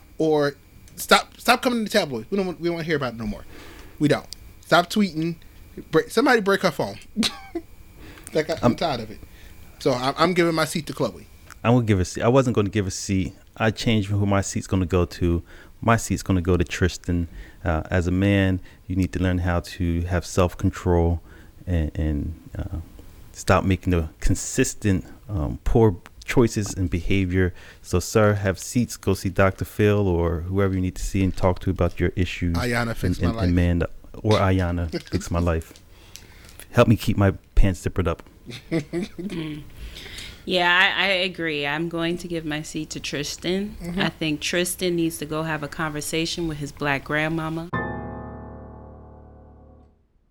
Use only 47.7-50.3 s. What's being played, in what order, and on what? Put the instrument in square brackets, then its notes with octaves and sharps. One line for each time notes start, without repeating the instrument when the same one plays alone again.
[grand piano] D1 B2 F3 C6 D#6 A6